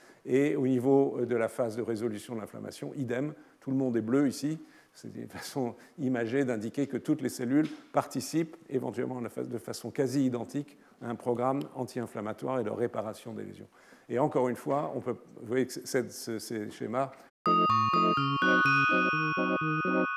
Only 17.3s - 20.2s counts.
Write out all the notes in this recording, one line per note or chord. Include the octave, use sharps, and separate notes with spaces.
F3 A3 D#4 D#6
A2 C#6
F3 A3 D#4 D#6
C#3 F6
F#3 C4 D#4 F#6
C#3 D#7
F#3 C4 D#4
D#3
F#3 C4 D#4
D#3
F#3 C4 D#4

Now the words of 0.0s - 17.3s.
Et au niveau de la phase de résolution de l'inflammation, idem, tout le monde est bleu ici. C'est une façon imagée d'indiquer que toutes les cellules participent éventuellement de façon quasi identique à un programme anti-inflammatoire et de réparation des lésions. Et encore une fois, on peut, vous voyez que ces schémas